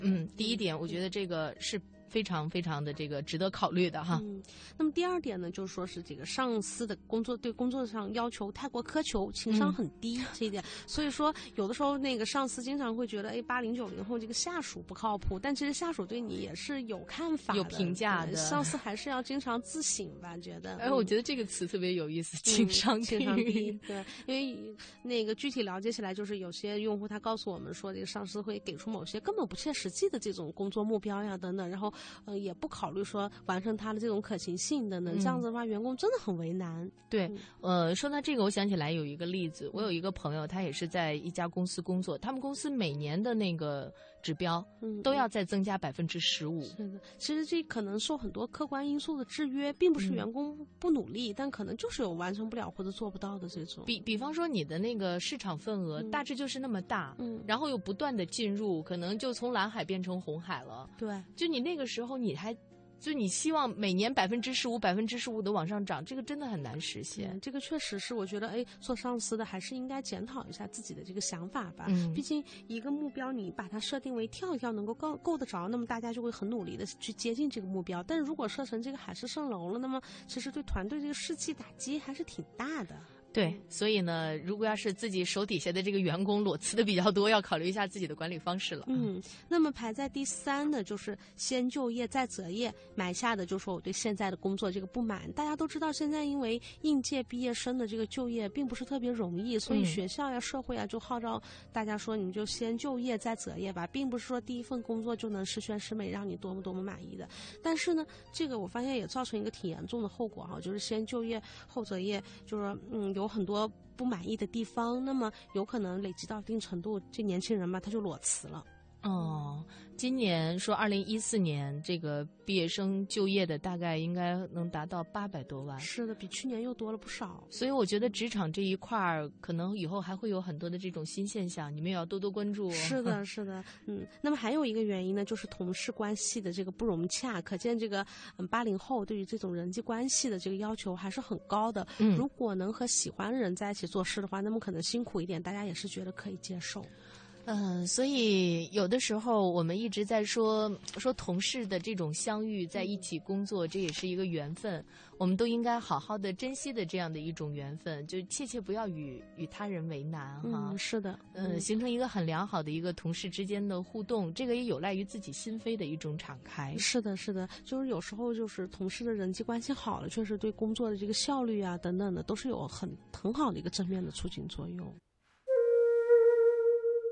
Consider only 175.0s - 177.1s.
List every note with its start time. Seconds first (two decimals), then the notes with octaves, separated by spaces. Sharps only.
175.48 C5
175.56 A#4